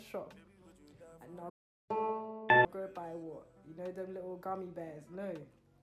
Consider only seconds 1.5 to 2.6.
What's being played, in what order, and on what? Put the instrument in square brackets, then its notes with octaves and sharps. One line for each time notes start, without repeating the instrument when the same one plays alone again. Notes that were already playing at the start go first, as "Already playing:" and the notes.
[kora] A3
[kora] B2 [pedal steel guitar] A5